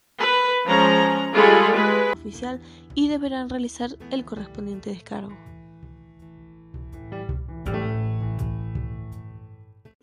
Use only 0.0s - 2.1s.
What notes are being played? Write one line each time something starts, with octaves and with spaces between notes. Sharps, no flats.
B4
F3 G#3 C#4 A#5
G3 G#3 F4 G#4 A4 B5
G#3 B4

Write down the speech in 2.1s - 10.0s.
oficial y deberán realizar el correspondiente descargo.